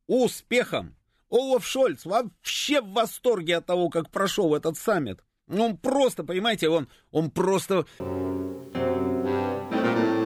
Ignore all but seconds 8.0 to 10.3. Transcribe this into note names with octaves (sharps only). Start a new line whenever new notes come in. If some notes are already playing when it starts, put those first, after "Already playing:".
Already playing: F#2 C3 F#3 A3 C4
F#2 C3 F#3 C4
G2
A2 G3 C4 D#4 G4
A#2
A2